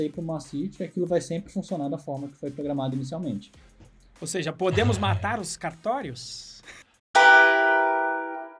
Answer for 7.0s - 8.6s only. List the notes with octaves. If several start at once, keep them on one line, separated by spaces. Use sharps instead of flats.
E4 G4 A#4 B4